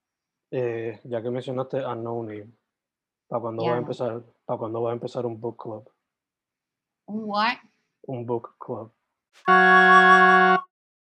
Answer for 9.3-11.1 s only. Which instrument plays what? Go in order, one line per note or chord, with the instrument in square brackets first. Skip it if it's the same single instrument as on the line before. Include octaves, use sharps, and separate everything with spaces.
[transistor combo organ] F#3 F#4 F5 [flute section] C#6 [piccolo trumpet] G#6